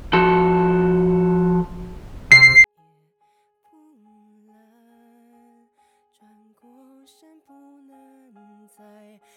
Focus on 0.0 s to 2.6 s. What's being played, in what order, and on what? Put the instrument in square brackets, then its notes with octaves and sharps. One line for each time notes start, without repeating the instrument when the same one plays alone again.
[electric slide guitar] F3 F#4 A4
[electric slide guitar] C3 [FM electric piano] C7